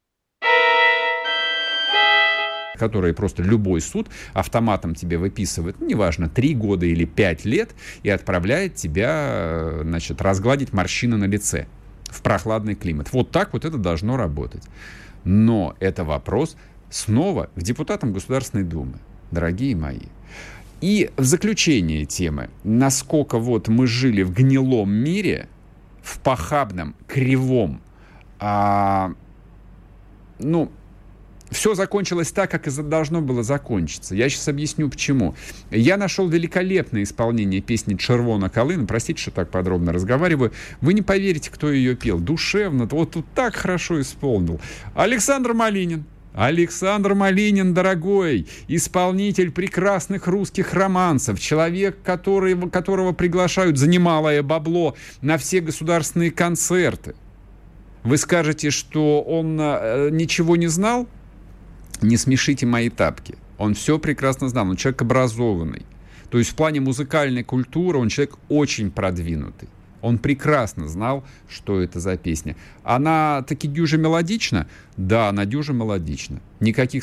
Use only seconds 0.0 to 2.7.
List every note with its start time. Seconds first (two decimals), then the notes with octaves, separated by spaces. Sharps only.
0.43 A#4 B4 E5 A#5
1.25 E5 G6
1.89 G#4 E5